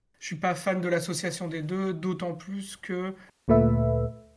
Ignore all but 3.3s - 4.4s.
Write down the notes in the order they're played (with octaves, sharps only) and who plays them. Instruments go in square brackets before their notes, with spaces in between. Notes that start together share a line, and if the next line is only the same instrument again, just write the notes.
[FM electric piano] D2 A#2 A3 B4 E5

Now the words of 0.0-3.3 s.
je suis pas fan de l'association des deux, d'autant plus que